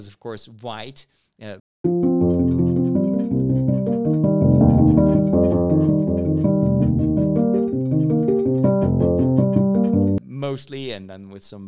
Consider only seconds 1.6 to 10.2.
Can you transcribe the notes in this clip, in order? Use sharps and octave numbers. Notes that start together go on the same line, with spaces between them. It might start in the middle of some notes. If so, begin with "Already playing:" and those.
F3
C4
F2
C3
F3
C4
G3
A#3
C2
C3
G3
A#3
D#3
G3
F1
D#2
D#3
G3
G3
F2
F2
D#3
G3
F2
D#3
G3
F1
D#2
D#3
G3
A#3
G4
C3
D#3
A#3
G4
C3
G3
F1
F2
C3
G3
G3
A#3
G2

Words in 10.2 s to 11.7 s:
mostly, and then with some